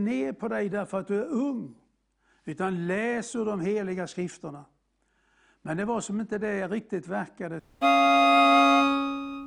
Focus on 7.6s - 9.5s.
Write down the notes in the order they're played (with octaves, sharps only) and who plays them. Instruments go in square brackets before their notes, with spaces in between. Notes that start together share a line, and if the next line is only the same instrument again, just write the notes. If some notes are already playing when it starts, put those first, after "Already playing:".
[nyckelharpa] C#4 D#6 [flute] F5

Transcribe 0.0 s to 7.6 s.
ner på dig därför att du är ung, utan läs ur de heliga skrifterna. Men det var som inte det riktigt verkade,